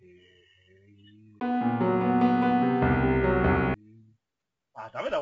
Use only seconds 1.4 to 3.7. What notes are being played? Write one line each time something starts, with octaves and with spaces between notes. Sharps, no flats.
B3
A#2
F#3
B3
B3
B3
C3
C2
C3
F#3
C2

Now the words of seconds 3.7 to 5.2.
あ、ダメだ。